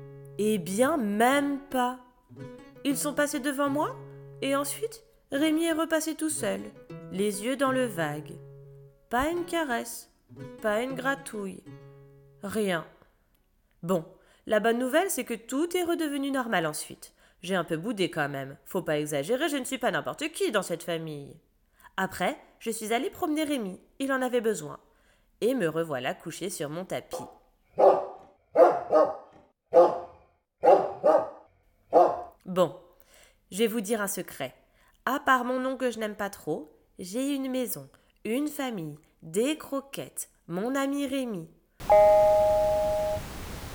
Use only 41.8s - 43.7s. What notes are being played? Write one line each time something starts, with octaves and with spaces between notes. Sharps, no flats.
D#5 G#5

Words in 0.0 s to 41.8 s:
Eh bien, même pas. Ils sont passés devant moi, et ensuite, Rémi est repassé tout seul, les yeux dans le vague. Pas une caresse, pas une gratouille, rien. Bon, la bonne nouvelle, c'est que tout est redevenu normal ensuite. J'ai un peu boudé quand même, faut pas exagérer, je ne suis pas n'importe qui dans cette famille. Après, je suis allée promener Rémi, il en avait besoin, et me revoilà couché sur mon tapis. Bon, je vais vous dire un secret. À part mon nom que je n'aime pas trop, j'ai une maison, une famille, des croquettes, mon ami Rémi.